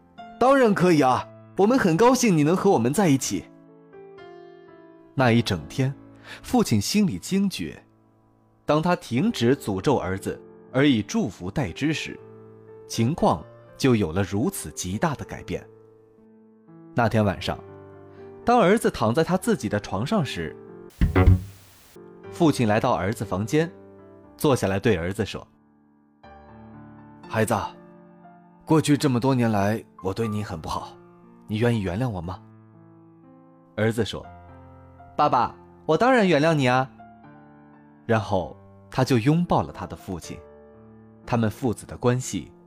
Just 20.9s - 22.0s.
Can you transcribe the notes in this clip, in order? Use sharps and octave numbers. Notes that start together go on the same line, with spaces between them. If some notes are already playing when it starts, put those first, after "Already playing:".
E2
F#2
F#2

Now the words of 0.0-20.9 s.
：“当然可以啊，我们很高兴你能和我们在一起。”那一整天，父亲心里惊觉，当他停止诅咒儿子，而以祝福代之时，情况就有了如此极大的改变。那天晚上。当儿子躺在他自己的床上时，